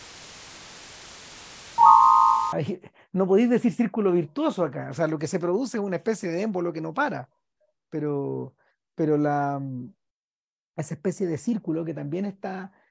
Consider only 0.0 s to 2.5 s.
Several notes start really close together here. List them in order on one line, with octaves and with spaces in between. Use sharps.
A#5 A5 C#6 D#6 C6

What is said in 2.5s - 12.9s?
no podéis decir círculo virtuoso acá, o sea, lo que se produce es una especie de émbolo que no para, pero, pero la, esa especie de círculo que también está